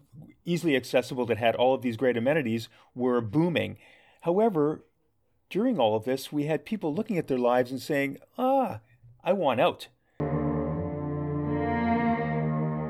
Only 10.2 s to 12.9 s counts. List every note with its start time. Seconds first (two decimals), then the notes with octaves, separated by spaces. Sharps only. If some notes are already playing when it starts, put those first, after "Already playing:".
Already playing: D#2 D3
10.82 F2 D3
11.44 A#3
12.07 D#2 D#3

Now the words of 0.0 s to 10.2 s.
easily accessible that had all of these great amenities were booming. However, during all of this, we had people looking at their lives and saying, ah, I want out.